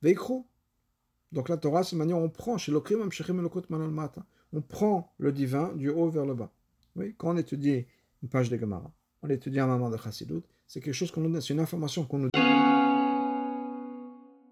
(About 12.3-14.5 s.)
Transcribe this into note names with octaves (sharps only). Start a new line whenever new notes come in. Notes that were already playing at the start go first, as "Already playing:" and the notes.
B3 C#4 F5 F#5